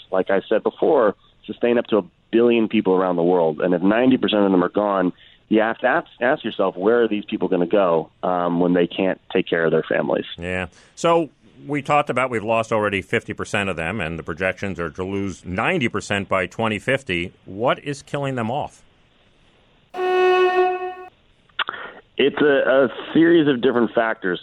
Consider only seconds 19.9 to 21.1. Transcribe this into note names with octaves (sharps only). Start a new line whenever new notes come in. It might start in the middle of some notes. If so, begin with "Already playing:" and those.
F#4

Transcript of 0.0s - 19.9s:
Like I said before, sustain up to a billion people around the world, and if 90% of them are gone, you have to ask, ask yourself where are these people going to go um, when they can't take care of their families. Yeah. So we talked about we've lost already 50% of them, and the projections are to lose 90% by 2050. What is killing them off?